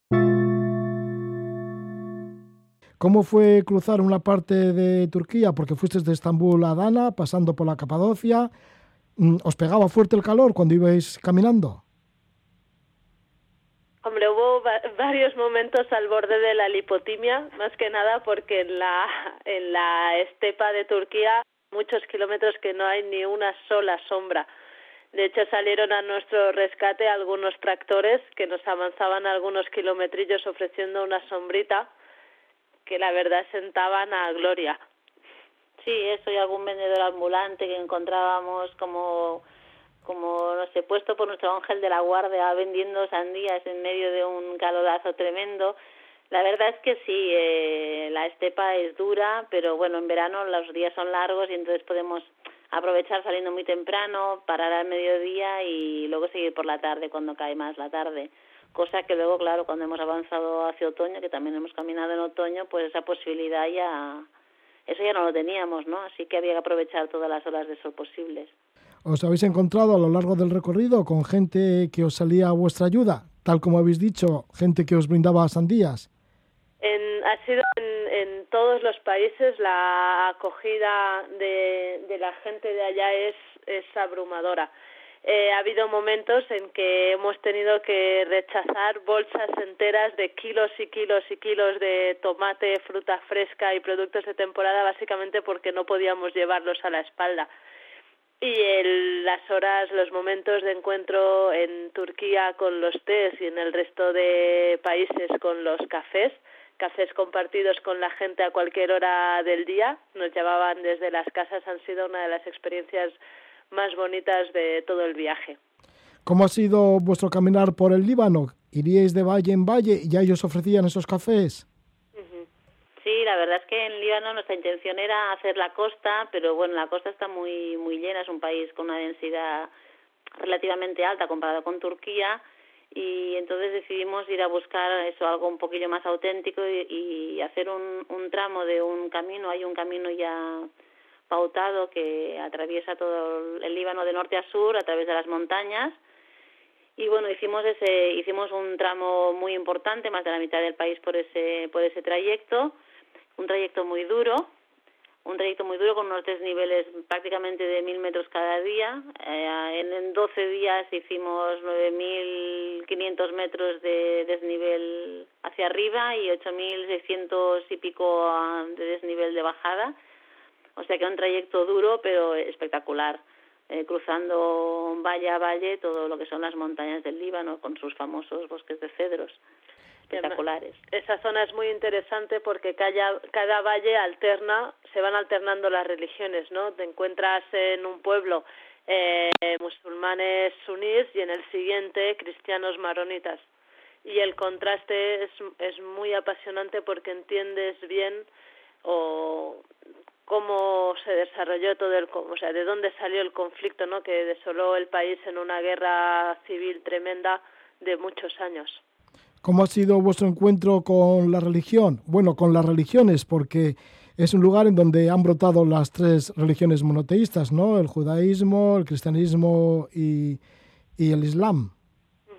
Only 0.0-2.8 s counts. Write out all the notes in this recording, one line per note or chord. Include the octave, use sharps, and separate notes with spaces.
B2 G#3 F4 E5 C#6 A6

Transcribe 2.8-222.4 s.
¿Cómo fue cruzar una parte de Turquía? Porque fuisteis de Estambul a Adana, pasando por la Capadocia. Mm, ¿Os pegaba fuerte el calor cuando ibais caminando? Hombre, hubo varios momentos al borde de la lipotimia, más que nada porque en la, en la estepa de Turquía, muchos kilómetros que no hay ni una sola sombra de hecho, salieron a nuestro rescate algunos tractores que nos avanzaban algunos kilometrillos ofreciendo una sombrita que la verdad sentaban a gloria. Sí, eso y algún vendedor ambulante que encontrábamos como, como no sé, puesto por nuestro ángel de la guardia vendiendo sandías en medio de un calorazo tremendo. La verdad es que sí, eh, la estepa es dura, pero bueno, en verano los días son largos y entonces podemos aprovechar saliendo muy temprano, parar al mediodía y luego seguir por la tarde cuando cae más la tarde. Cosa que luego, claro, cuando hemos avanzado hacia otoño, que también hemos caminado en otoño, pues esa posibilidad ya, eso ya no lo teníamos, ¿no? Así que había que aprovechar todas las horas de sol posibles. ¿Os habéis encontrado a lo largo del recorrido con gente que os salía a vuestra ayuda? Tal como habéis dicho, gente que os brindaba sandías. En, ha sido en, todos los países la acogida de, la gente de allá es, es abrumadora. Eh, ha habido momentos en que hemos tenido que rechazar bolsas enteras de kilos y kilos y kilos de tomate, fruta fresca y productos de temporada básicamente porque no podíamos llevarlos a la espalda. Y el, las horas, los momentos de encuentro en Turquía con los tés y en el resto de países con los cafés, cafés compartidos con la gente a cualquier hora del día. Nos llevaban desde las casas, han sido una de las experiencias más bonitas de todo el viaje. ¿Cómo ha sido vuestro caminar por el Líbano? ¿Iríais de valle en valle y ya ellos ofrecían esos cafés? Sí, la verdad es que en Líbano nuestra intención era hacer la costa, pero bueno, la costa está muy muy llena, es un país con una densidad relativamente alta comparado con Turquía y entonces decidimos ir a buscar eso algo un poquillo más auténtico y, hacer un, un, tramo de un camino. Hay un camino ya pautado que atraviesa todo el Líbano de norte a sur a través de las montañas. Y bueno hicimos ese hicimos un tramo muy importante más de la mitad del país por ese por ese trayecto. Un trayecto muy duro un trayecto muy duro con unos desniveles prácticamente de mil metros cada día. Eh, en, 12 días hicimos 9.500 metros de desnivel hacia arriba y 8.600 y pico ah, de desnivel de bajada. O sea que un trayecto duro pero espectacular, eh, cruzando valle a valle todo lo que son las montañas del Líbano con sus famosos bosques de cedros espectaculares. Esa zona es muy interesante porque cada, cada valle alterna, se van alternando las religiones, ¿no? Te encuentras en un pueblo eh, musulmanes sunís y en el siguiente cristianos maronitas. Y el contraste es, es muy apasionante porque entiendes bien o cómo se desarrolló todo el, o sea, de dónde salió el conflicto, ¿no? Que desoló el país en una guerra civil tremenda de muchos años. ¿Cómo ha sido vuestro encuentro con la religión? Bueno, con las religiones, porque es un lugar en donde han brotado las tres religiones monoteístas, ¿no? El judaísmo, el cristianismo y, el islam.